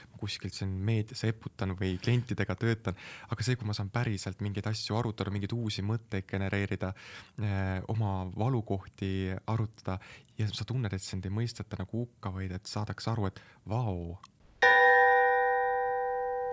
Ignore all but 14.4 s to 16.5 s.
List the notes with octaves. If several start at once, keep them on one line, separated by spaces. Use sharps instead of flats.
B4 G5 A6 A#6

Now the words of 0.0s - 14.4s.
kuskilt siin meedias eputan või klientidega töötan. aga see, kui ma saan päriselt mingeid asju arutada, mingeid uusi mõtteid genereerida, eh, oma valukohti arutada ja sa tunned, et sind ei mõisteta nagu hukka, vaid et saadakse aru, et vau